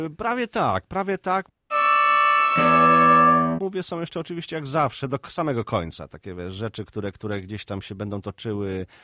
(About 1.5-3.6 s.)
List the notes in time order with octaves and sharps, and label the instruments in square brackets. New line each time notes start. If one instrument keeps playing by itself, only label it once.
[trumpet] D5 [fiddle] C#6 E6
[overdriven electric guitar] E2 [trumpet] C#5 [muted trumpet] D5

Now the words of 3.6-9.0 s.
Mówię, są jeszcze oczywiście jak zawsze, do samego końca. Takie wiesz, rzeczy, które, które gdzieś tam się będą toczyły,